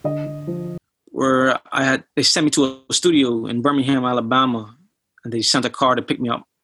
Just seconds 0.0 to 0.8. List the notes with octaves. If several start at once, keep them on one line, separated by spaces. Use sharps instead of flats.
D3 D#5
D3
F3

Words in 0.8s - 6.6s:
where I had they sent me to a studio in Birmingham, Alabama, and they sent a car to pick me up.